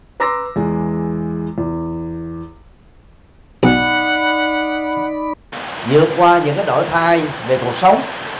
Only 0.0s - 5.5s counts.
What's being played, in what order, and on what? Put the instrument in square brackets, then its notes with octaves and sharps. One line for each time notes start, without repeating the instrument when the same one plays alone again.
[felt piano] B4 A#5 C6 D6 E6 A#6
E2 E3 G#3
E2
[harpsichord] B1 [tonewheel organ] D#4 D5 B5 [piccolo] F#5